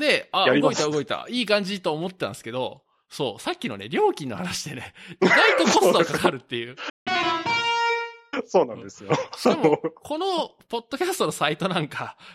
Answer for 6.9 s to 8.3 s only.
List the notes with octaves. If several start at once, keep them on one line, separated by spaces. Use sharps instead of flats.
F#4
F4
E4
A#4